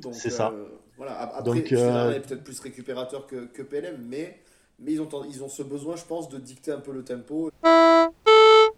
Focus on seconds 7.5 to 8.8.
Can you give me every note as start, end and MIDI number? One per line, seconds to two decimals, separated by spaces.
7.65 8.02 64
8.27 8.64 69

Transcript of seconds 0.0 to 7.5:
Donc, c'est ça. Euh, voilà. Après, donc, euh... est peut-être plus récupérateur que, que PLM, mais, mais ils, ont, ils ont ce besoin, je pense, de dicter un peu le tempo